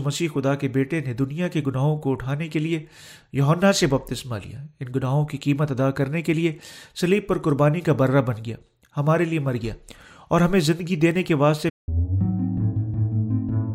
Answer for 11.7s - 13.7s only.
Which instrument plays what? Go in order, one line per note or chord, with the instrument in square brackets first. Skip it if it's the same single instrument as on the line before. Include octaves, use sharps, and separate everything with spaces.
[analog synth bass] E2
F2
F#2
G2
[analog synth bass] G#2 [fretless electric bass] F#3
[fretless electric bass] C4
A2
A2
A2
A3
C4
A2